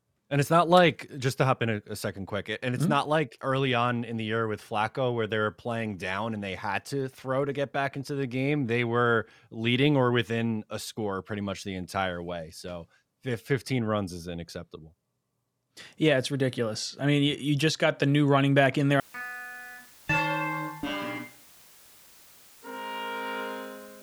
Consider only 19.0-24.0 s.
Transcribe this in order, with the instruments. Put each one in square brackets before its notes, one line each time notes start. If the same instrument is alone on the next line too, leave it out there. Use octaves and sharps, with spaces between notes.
[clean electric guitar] B3
[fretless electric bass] D#3 [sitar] C#4 C5 [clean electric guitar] A5
[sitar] C#3 G3 [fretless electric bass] D4
[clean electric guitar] B1
[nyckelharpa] G#3 C4 [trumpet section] A#4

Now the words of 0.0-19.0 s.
And it's not like just to hop in a, a second quick, and it's mm-hmm. not like early on in the year with Flacco where they were playing down and they had to throw to get back into the game. They were leading or within a score pretty much the entire way. So 15 runs is unacceptable. Yeah, it's ridiculous. I mean, you, you just got the new running back in there.